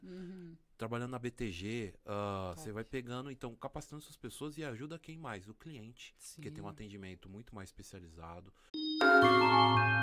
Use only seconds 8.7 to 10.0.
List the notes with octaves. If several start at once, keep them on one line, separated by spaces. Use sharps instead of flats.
D#4
C#3 F#4 F6
A2 C4 F#4 C#6 D6 C7
A5 A#5 E7
F5 G#5
G6 D#7